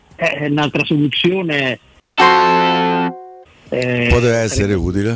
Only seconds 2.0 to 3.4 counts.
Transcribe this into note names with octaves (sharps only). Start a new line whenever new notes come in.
F2 F#4 A4 C5 C6